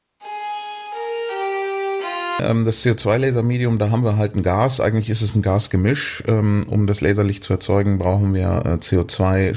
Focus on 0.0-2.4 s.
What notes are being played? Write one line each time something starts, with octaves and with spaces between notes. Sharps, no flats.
G#4
A#4
G4
F4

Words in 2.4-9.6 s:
Ähm, das CO2-Laser-Medium, da haben wir halt ein Gas. Eigentlich ist es ein Gasgemisch. Ähm, um das Laserlicht zu erzeugen, brauchen wir äh, CO2,